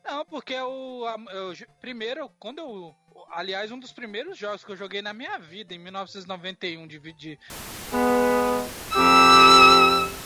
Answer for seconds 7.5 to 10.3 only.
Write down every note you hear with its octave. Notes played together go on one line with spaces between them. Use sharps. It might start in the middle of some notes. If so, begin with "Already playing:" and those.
G#3 B3
F2 G4 E6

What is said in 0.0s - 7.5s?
Não, porque o, a- eu, primeiro, quando eu. Aliás, um dos primeiros jogos que eu joguei na minha vida, em 1991, de, de,